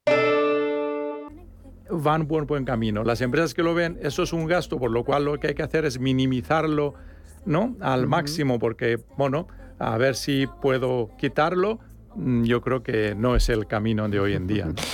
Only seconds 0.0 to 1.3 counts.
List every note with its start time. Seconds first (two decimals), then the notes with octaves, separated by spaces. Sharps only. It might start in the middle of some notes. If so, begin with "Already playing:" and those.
0.07 D4 A4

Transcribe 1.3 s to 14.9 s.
van por buen camino. Las empresas que lo ven, eso es un gasto, por lo cual lo que hay que hacer es minimizarlo ¿no? al uh -huh. máximo porque, bueno, a ver si puedo quitarlo, yo creo que no es el camino de hoy en día.